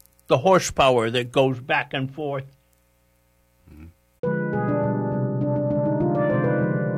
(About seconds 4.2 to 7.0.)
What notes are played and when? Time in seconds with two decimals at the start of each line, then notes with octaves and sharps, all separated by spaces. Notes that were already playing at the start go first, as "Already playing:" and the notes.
4.23 D3 F3 G#3 B4
4.53 B2 G3 G#4
4.68 D4
4.83 B2 G3
5.12 C3 G3
5.41 C3 G3 D4
5.56 D4
5.70 G#3 D4
5.75 D3
5.85 D#4
6.00 D3 F3 G#3 F4
6.15 D5
6.30 C3 D#3 G#3 C5
6.44 B4
6.59 D3 F3 G#3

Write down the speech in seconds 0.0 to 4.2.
the horsepower that goes back and forth mm-hmm.